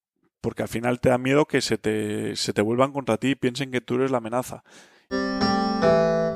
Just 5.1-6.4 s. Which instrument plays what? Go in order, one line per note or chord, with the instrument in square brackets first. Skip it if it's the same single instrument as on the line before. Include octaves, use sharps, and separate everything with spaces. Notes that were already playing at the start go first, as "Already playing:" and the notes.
Already playing: [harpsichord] G3 [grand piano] C4 G4
[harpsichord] G3 [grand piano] A3
[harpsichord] E3 [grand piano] G4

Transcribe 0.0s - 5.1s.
porque al final te da miedo que se te, se te vuelvan contra ti y piensen que tú eres la amenaza.